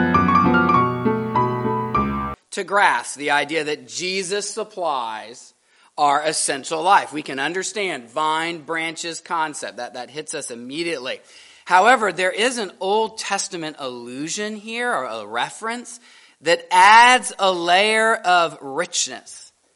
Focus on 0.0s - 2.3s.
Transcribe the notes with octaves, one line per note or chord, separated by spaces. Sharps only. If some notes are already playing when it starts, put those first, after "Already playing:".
Already playing: F#2 F3 B3 F#6 G#6 A6
F#2 D6
C#6
D6
F3 B3
F6
D6
B2 C#6
A3
B2 B5
A3
C#2 D6